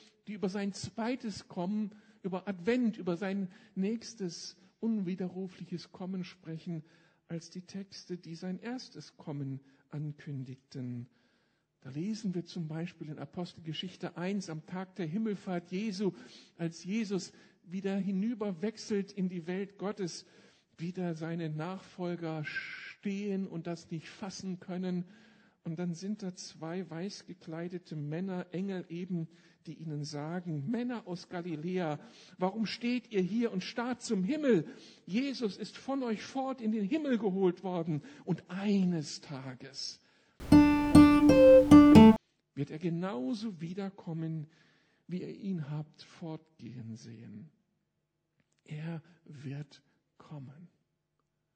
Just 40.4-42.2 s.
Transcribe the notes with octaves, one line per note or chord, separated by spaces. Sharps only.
D4
D4
C5
D4
A3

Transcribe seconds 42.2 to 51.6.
wird er genauso wiederkommen, wie ihr ihn habt fortgehen sehen. Er wird kommen.